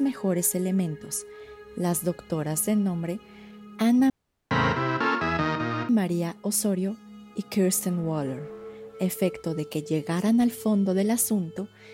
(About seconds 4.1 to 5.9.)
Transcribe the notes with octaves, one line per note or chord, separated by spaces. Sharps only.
E2 A2 C#3 C4 A#4 B5
C3 E4
A#3 C#4 F4 A4
E2 G#4 E5
D#2 D#3 D#5
A#2 D#4